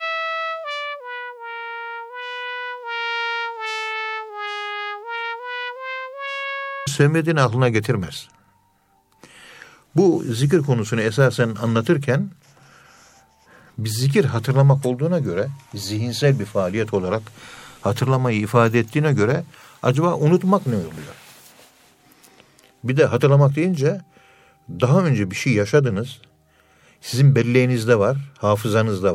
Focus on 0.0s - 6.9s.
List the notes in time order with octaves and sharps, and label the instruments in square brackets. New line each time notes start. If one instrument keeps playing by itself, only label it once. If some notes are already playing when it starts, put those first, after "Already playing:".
Already playing: [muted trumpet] E5
D5
B4
A#4
B4
A#4
A4
G#4
A#4
B4
C5
C#5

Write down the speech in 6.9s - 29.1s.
sevmediğini aklına getirmez. Bu zikir konusunu esasen anlatırken bir zikir hatırlamak olduğuna göre zihinsel bir faaliyet olarak hatırlamayı ifade ettiğine göre acaba unutmak ne oluyor? Bir de hatırlamak deyince daha önce bir şey yaşadınız. Sizin belleğinizde var, hafızanızda